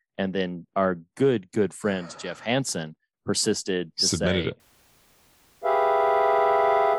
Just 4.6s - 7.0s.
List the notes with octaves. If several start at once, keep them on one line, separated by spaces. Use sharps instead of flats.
G4 G#4 B4 E5 F5